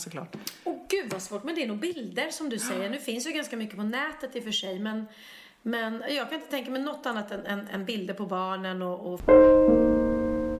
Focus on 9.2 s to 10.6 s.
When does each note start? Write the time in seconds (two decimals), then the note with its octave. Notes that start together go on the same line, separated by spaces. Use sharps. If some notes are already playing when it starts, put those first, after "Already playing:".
9.28 D#4 C5
9.68 A#3